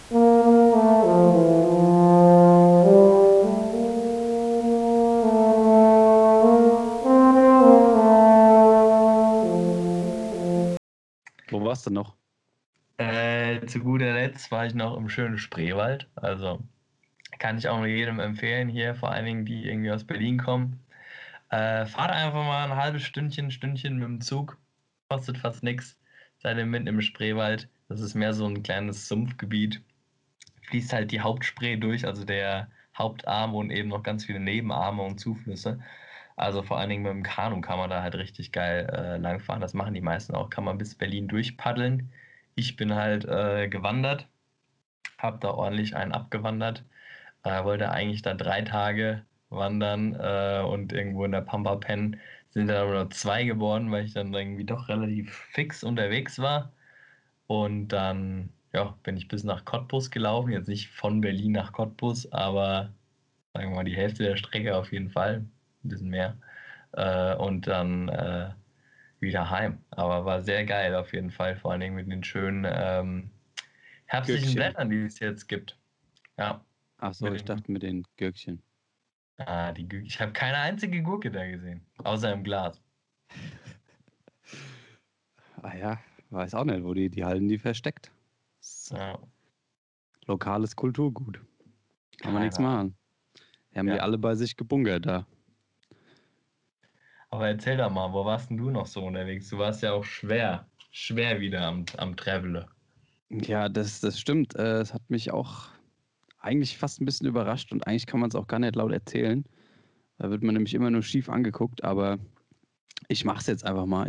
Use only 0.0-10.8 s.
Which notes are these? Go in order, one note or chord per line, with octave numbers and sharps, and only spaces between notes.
A#3
A#3
A3
F3
E3
F3
G3
A3
A#3
A#3
A3
A3
A#3
C4
C4
A#3
A3
F3
F3
A3
F3